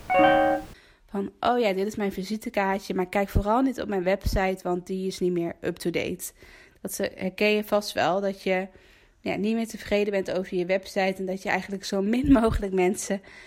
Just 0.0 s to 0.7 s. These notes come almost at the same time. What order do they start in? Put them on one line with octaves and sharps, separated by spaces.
F#5 C#5 D#4 G5